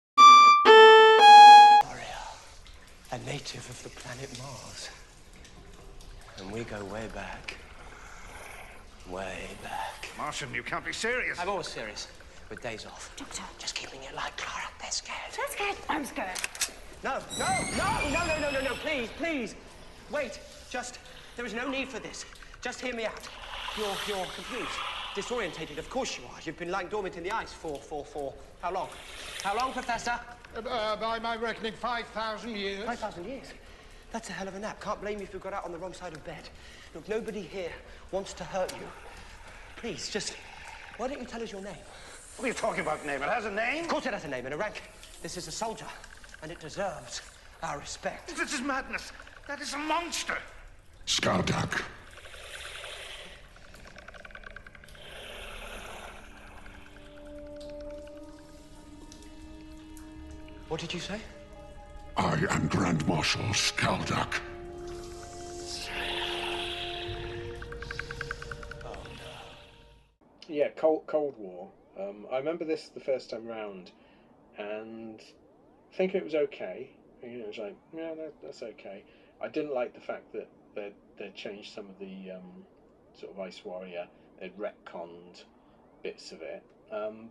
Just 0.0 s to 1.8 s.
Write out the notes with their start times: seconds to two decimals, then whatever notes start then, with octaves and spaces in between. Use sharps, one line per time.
0.18 D6
0.65 A4
1.20 G#5